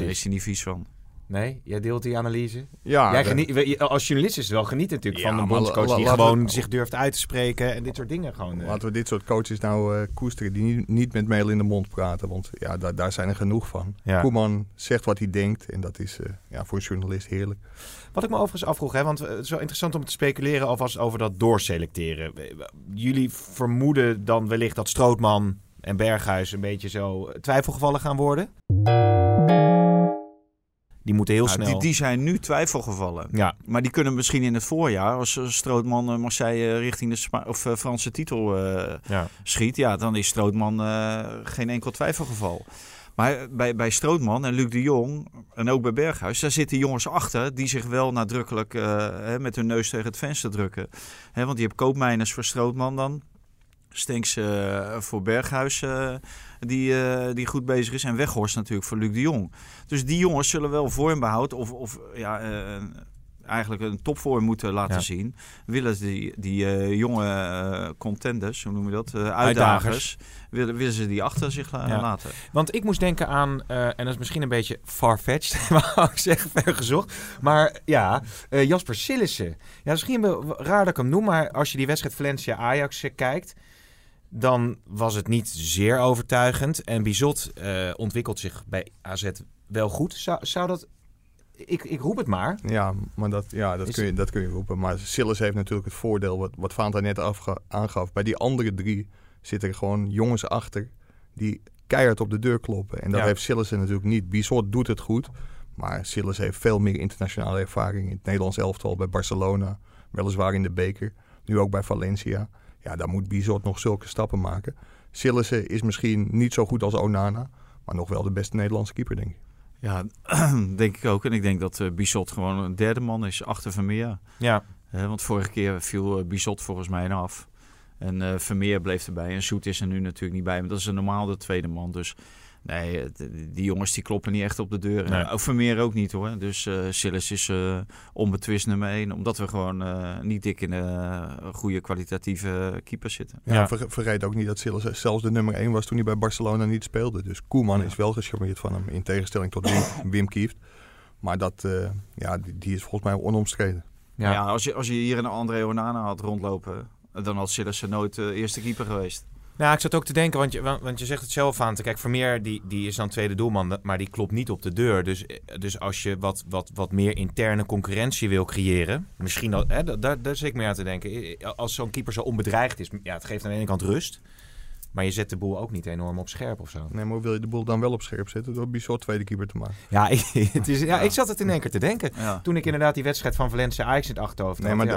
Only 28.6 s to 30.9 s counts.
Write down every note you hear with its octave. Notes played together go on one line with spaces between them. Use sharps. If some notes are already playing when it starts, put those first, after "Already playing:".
F#2
G#2
A#2 F4 A#4 D5 F#5
G#2
F#2
G#2
D#3
F3 D#4 G#4 D5 F5 G#5
D#3
F3